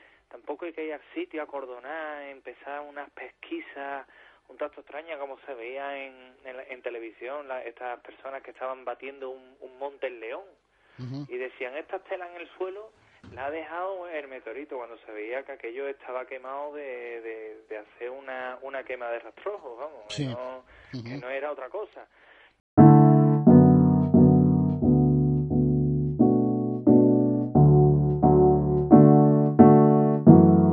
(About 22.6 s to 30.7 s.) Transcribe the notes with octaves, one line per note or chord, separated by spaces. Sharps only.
D3 A3 E4
F#2 D3 B3
F#2 D3 B3
D2 D3 B3
D2 D3 B3
B2 A3 D4 F#4
B2 A3 D4 F#4
D2 D3 F#3
D2 D3 F#3
D3 A3 D4 F#4
D3 A3 D4 F#4
F#2 E3 A3 F#4